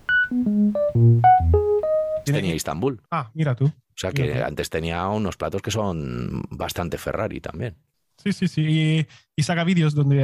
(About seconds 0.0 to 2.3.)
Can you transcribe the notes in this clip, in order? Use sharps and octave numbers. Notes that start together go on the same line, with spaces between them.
F#6
B3
G#3
D5
A#2
F#5
E2
G#4
D#5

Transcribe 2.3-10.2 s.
tiene- tenía Istambul. Ah, mira tú. O sea que antes tenía unos platos que son bastante Ferrari también. Sí, sí, sí. Y, y saca vídeos donde